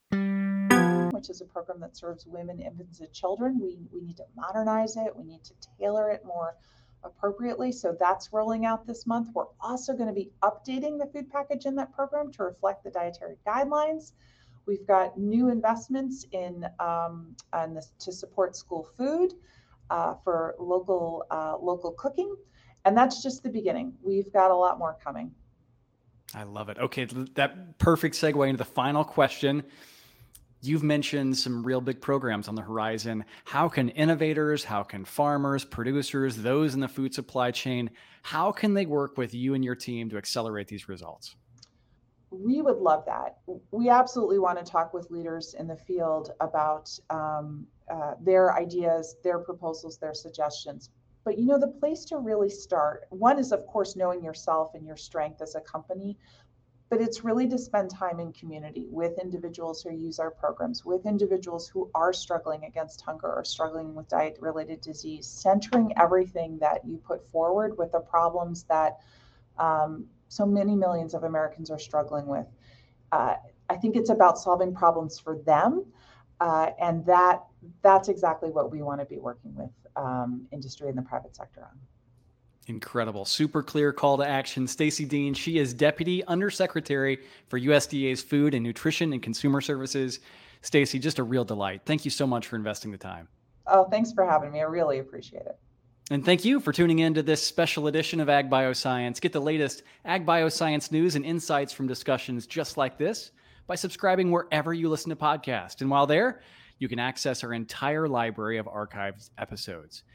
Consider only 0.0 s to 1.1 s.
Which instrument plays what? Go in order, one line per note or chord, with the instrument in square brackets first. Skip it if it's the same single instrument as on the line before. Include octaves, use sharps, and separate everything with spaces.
[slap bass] G3
[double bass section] F3 [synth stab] B3 G4 G#6